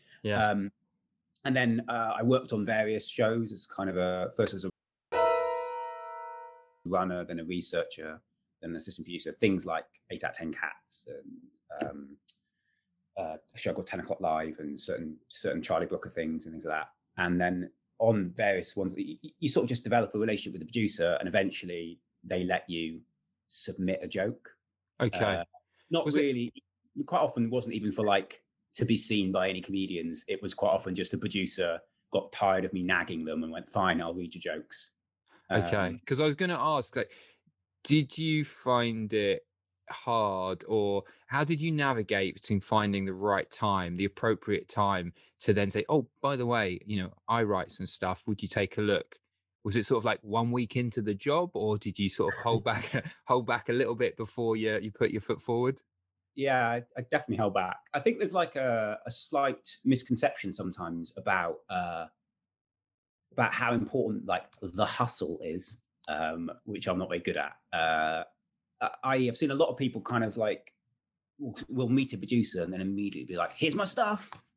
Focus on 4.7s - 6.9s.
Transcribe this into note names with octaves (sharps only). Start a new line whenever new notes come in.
A#4 B4 E5 A#5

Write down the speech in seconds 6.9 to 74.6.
runner, then a researcher, then an assistant producer. Things like Eight Out of Ten Cats and um, uh, a show called Ten O'clock Live and certain certain Charlie Brooker things and things like that. And then on various ones, you, you sort of just develop a relationship with the producer, and eventually they let you submit a joke. okay. Uh, not Was it- really. Quite often, wasn't even for like to be seen by any comedians. It was quite often just a producer got tired of me nagging them and went, "Fine, I'll read your jokes." Okay, Um, because I was going to ask, like, did you find it hard, or how did you navigate between finding the right time, the appropriate time to then say, "Oh, by the way, you know, I write some stuff. Would you take a look?" Was it sort of like one week into the job, or did you sort of hold back, hold back a little bit before you you put your foot forward? yeah, I, definitely held back. I think there's like a, a slight misconception sometimes about uh, about how important like the hustle is, um, which I'm not very good at. Uh, Uh, I- I have seen a lot of people kind of like will, will meet a producer and then immediately be like, "Here's my stuff,"